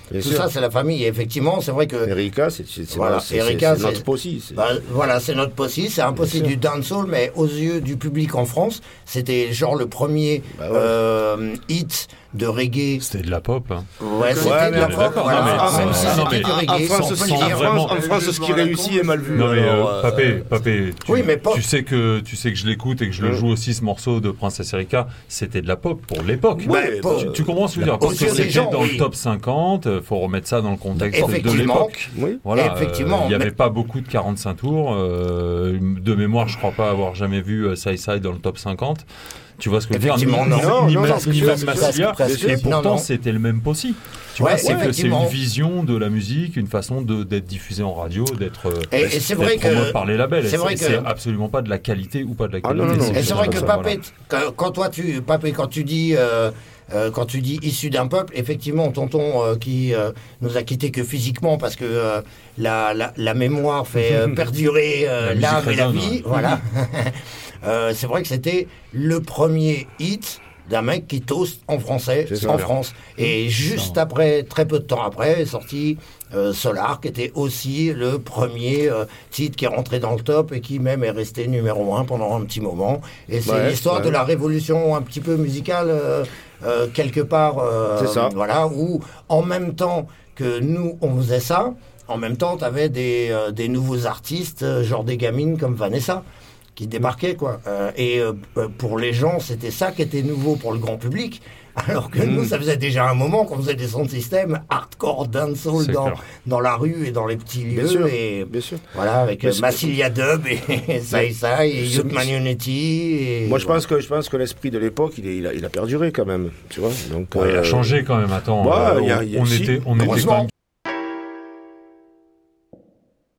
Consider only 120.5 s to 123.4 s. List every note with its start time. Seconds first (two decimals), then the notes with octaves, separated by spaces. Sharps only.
120.85 E4 G4 A#4 C#5 E5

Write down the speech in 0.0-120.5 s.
Bien Tout sûr. ça, c'est la famille. Et effectivement, c'est vrai que Erika, c'est Voilà, notre possi. Bah, voilà, c'est notre possi, c'est un possi du dancehall, mais aux yeux du public en France, c'était genre le premier Bah ouais. euh, hit de reggae. C'était de la pop. hein. Ouais, c'était Ouais, de la pop, voilà. non, mais- Ah, même si non, c'était mais- En reggae, France, en vraiment. France, en France, ce qui réussit est mal vu. Non mais alors, euh, Papé, Papé, tu, oui, mais pop. tu sais que tu sais que je l'écoute et que je le joue aussi ce morceau de Princesse Erika, c'était de la pop pour l'époque. Ouais, pop. tu, tu comprends ce que je veux dire? Parce que c'était dans oui. le top 50, euh, faut remettre ça dans le contexte de Effectivement. l'époque. Oui. Voilà, Effectivement, euh, il n'y mais- avait pas beaucoup de 45 tours. euh, de mémoire, je crois pas avoir jamais vu Side Side dans le top 50. Tu vois ce que je veux dire Effectivement, non. ni- Non, ni non, même- non, ni Massilia. presque. Et Non, pourtant, non. c'était le même possi. Tu Ouais, vois, c'est que c'est effectivement. une vision de la musique, une façon de d'être diffusée en radio, d'être euh, Et- et c'est d'être vrai que- promote par les labels. c'est vrai que- C'est absolument pas de la qualité ou pas de la Ah, qualité. non, non, non. Et c'est vrai que Papé, voilà. quand, quand toi tu, Papé, quand tu dis, euh, euh, quand tu dis issu d'un peuple, effectivement, tonton euh, qui euh, nous a quittés que physiquement parce que euh, la, la, la mémoire fait euh, perdurer euh, La musique l'âme et la résonne, vie, ouais. voilà. Euh, c'est vrai que c'était le premier hit d'un mec qui toast en français ça. en France. Et juste après, très peu de temps après, est sorti euh, Solar, qui était aussi le premier euh, titre qui est rentré dans le top et qui même est resté numéro un pendant un petit moment. Et c'est Ouais, l'histoire ouais. de la révolution un petit peu musicale euh, quelque part. C'est ça. Voilà, où en même temps que nous on faisait ça, en même temps tu avais des, des nouveaux artistes, genre des gamines comme Vanessa qui débarquaient quoi. Euh, et euh, pour les gens, c'était ça qui était nouveau pour le grand public. Alors que nous, ça faisait déjà un moment qu'on faisait des sons de système hardcore dancehall dans, clair. dans la rue et dans les petits Bien lieux. sûr. Et Bien sûr. voilà, avec euh, Massilia Dub et Sai Sai et Youth Man Unity. Et Moi, je voilà. pense que je pense que l'esprit de l'époque, il, a, il a perduré quand même, tu vois. Donc, Ouais, il euh, a changé quand même. Attends, euh, il y a- il y a- on si, était, on était quand même